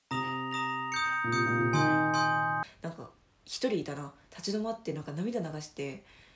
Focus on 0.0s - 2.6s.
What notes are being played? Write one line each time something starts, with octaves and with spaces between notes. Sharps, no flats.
C3 A#5 D#6 A#6 F7
A#5 D#6 A#6 F7
D#6 G6 C#7
A#2
C3 D#6 G6 C#7
A#2
C3
D#3 G#5 C6 D#6 G6
G#5 C6 D#6 G6